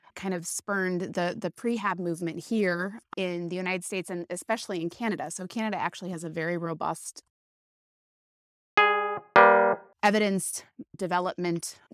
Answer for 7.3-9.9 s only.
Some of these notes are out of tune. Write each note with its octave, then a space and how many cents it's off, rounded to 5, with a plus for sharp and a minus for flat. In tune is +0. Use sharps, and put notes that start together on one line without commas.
G3 +40 G#4 +0
G3 +0 A#3 +20 B4 +30